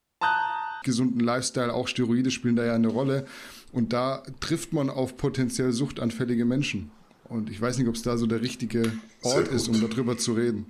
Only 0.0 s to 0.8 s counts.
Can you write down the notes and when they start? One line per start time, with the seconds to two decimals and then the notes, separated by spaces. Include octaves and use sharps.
0.21 A5 A#5 D#6 F#6 G6